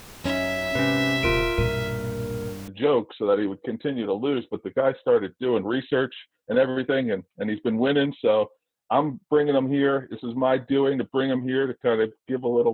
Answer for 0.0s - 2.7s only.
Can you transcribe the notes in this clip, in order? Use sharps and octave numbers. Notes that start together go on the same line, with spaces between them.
F#2 C#4 D#4 E5
G#2 C3 C#4 B4
D#1 D#2 F4 A#4 D7
B1 G2 A#2 A#4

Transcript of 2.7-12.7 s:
joke so that he would continue to lose, but the guy started doing research and everything, and, and he's been winning. So I'm bringing him here. This is my doing to bring him here to kind of give a little